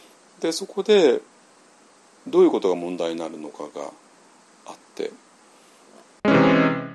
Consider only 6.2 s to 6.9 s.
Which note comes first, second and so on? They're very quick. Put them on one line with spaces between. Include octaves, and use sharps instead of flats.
G#3 C#4 E3 C3